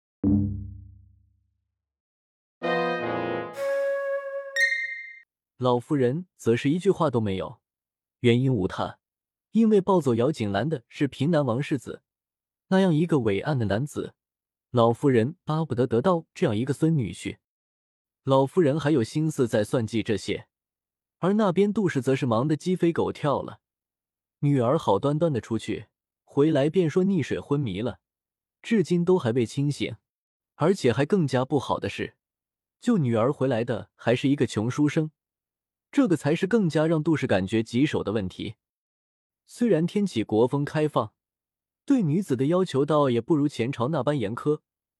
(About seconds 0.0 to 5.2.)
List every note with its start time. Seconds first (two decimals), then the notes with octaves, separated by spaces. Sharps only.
0.24 C#2 G2
2.63 F3 B3 C5 D#5
3.01 F2 A#2 E3 G#3
3.55 C#5
4.56 A#6 C7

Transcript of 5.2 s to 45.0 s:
老夫人则是一句话都没有。原因无他，因为抱走姚锦兰的是平南王世子，那样一个伟岸的男子，老夫人巴不得得到这样一个孙女婿。老夫人还有心思在算计这些，而那边杜氏则是忙得鸡飞狗跳了。女儿好端端的出去，回来便说溺水昏迷了，至今都还未清醒。而且还更加不好的是，救女儿回来的还是一个穷书生，这个才是更加让杜氏感觉棘手的问题。虽然天启国风开放，对女子的要求倒也不如前朝那般严苛。